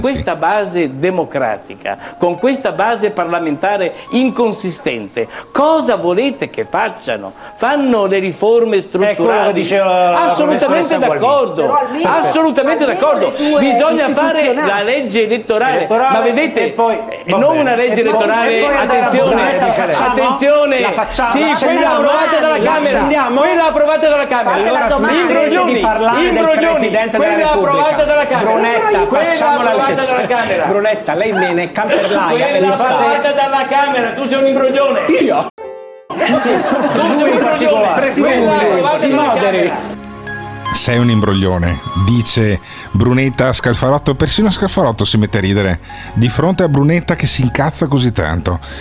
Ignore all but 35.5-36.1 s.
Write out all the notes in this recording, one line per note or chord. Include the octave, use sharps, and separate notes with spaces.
G4 A4 C5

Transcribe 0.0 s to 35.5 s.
questa base democratica, con questa base parlamentare inconsistente, cosa volete che facciano? Fanno le riforme strutturali? la Assolutamente d'accordo, almeno- assolutamente almeno d'accordo. Bisogna fare la legge elettorale, Elettorale, ma vedete, poi- eh, non bene. una legge E elettorale, poi attenzione, votare, la facciamo? attenzione, La facciamo? sì, La quella approvata dalla La Camera, quella approvata dalla Camera, imbroglioni, imbroglioni, Quella approvata dalla Camera, Brunetta, quella facciamo la approvata legge. dalla Camera, Brunetta, lei viene in camperlaia e quella mi fate approvata dalla Camera, tu sei un imbroglione. Io?